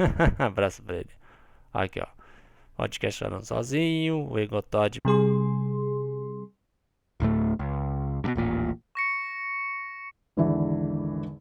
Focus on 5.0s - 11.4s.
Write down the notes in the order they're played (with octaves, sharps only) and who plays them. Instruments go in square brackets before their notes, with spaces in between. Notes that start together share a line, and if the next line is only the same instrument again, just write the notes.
[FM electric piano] C3 G3 G#4 C6
[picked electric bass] D1 D2 A2 A3
C#2
G2 B2
D#1 A1 A#2
[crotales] C#6 A#6 C#7
[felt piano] G#1 E2 D3 E3 E5